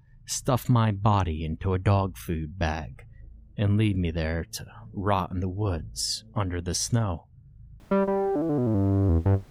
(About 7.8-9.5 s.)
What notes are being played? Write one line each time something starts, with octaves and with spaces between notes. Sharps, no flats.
G3
G3
D3
E3
D3
B2
A2
G2
E2
G2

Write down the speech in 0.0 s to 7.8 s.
stuff my body into a dog food bag, and leave me there to rot in the woods under the snow.